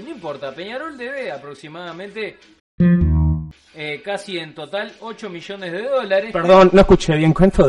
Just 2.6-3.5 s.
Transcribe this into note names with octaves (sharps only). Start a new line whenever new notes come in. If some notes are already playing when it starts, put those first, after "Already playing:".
F3
D#2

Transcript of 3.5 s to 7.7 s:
eh, casi en total 8 millones de dólares. Perdón, no escuché bien cuánto